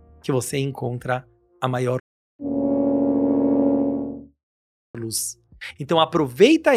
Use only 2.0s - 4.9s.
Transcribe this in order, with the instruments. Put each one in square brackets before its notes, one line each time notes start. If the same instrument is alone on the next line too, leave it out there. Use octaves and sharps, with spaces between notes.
[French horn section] D2 A#2 A#3 C#4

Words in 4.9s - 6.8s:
luz. Então aproveita